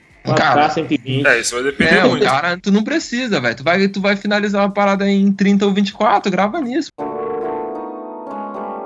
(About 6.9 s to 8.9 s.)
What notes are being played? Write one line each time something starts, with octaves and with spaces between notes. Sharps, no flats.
A#2 D3 A3 F#4
A3 B3 E4 F4
D#4
G#3 C#4
G3 A3 B4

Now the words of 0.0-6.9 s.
Uma Cara, K120. É, isso vai depender é, o muito. cara, tu não precisa, velho. Tu vai, tu vai finalizar uma parada em 30 ou 24, grava nisso.